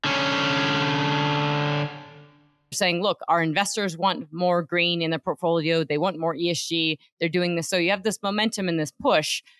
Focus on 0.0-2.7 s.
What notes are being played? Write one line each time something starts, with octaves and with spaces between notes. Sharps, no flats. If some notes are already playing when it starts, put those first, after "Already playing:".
D3 C#4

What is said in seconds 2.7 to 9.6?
saying, look, our investors want more green in their portfolio. They want more ESG. They're doing this. So you have this momentum and this push.